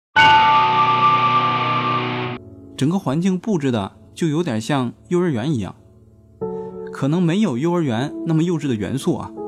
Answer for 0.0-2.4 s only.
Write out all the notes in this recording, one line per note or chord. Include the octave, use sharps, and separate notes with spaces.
B2 D#3 A5 D6 F#6 C#7 F7